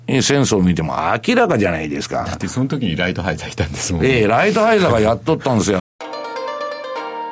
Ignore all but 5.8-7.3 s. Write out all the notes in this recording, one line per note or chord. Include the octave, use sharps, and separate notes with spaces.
C3 D#3 A#3
D5
A#4
C5
D5
D5
D5
C5
D#3 G3 A#3 A#4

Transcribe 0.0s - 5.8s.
戦争を見ても明らかじゃないですか。だってその時にライトハイザーいたんですもんね。ええライトハイザーがやっとったんですよ。